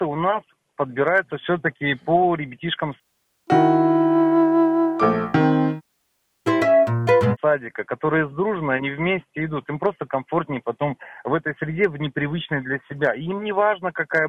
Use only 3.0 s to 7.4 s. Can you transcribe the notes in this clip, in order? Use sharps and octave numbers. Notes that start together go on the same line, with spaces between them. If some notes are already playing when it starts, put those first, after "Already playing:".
D#3 E4 F#4
A#1 A3 D6
D#3 C4
G3 E4 C5
C#4 E5
A#2
F4 B4
G2 B2 G#3